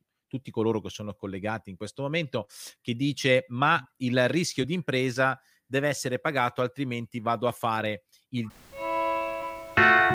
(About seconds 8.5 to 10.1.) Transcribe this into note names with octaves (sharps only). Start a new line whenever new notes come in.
E4 C#5
A3 F4 F#4 F#5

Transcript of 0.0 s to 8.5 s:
tutti coloro che sono collegati in questo momento, che dice ma il rischio di impresa deve essere pagato, altrimenti vado a fare il